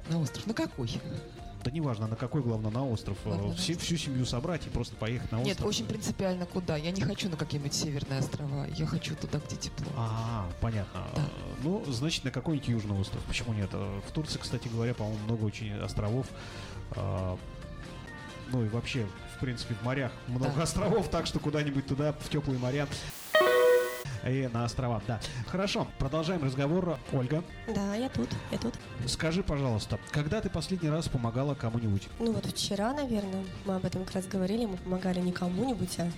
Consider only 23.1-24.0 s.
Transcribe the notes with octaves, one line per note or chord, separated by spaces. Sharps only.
D#5
F#4
B4